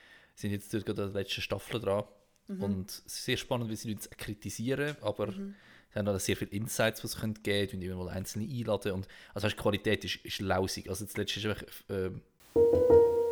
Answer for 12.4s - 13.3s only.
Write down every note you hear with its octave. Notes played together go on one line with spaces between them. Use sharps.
A#4
B4
A#4